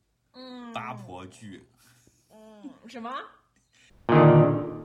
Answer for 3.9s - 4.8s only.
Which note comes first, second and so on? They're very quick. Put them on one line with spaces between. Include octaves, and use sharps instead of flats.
A#2 D#3 D3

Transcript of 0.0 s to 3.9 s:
嗯，八婆剧，嗯，什么？